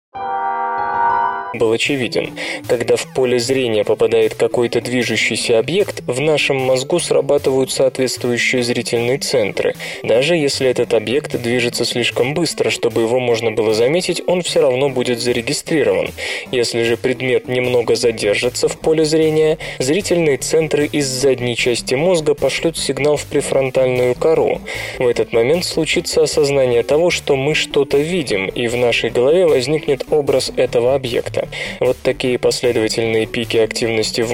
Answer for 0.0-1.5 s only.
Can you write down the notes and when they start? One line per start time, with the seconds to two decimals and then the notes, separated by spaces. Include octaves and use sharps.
0.15 A#3 E4 G4 B4 G5
0.78 G#5
0.94 A#5
1.10 B5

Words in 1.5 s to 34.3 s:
был очевиден. Когда в поле зрения попадает какой-то движущийся объект, в нашем мозгу срабатывают соответствующие зрительные центры. Даже если этот объект движется слишком быстро, чтобы его можно было заметить, он все равно будет зарегистрирован. Если же предмет немного задержится в поле зрения, зрительные центры из задней части мозга пошлют сигнал в префронтальную кору. В этот момент случится осознание того, что мы что-то видим, и в нашей голове возникнет образ этого объекта. Вот такие последовательные Сильные пики активности в